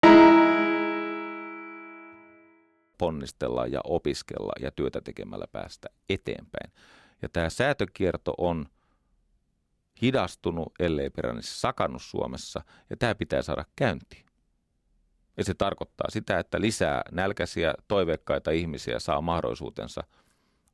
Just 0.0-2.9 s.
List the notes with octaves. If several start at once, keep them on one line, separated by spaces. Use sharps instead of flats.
G#3 E4 A#5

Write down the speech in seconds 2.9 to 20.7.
ponnistella ja opiskella ja työtä tekemällä päästä eteenpäin. Ja tämä säätökierto on hidastunut, ellei peräni sakannut Suomessa, ja tämä pitää saada käyntiin. Ja se tarkoittaa sitä, että lisää nälkäisiä, toiveikkaita ihmisiä saa mahdollisuutensa.